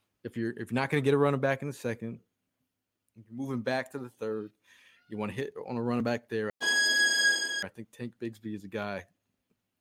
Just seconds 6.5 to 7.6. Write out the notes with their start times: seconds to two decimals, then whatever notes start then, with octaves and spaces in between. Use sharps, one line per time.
6.63 G#6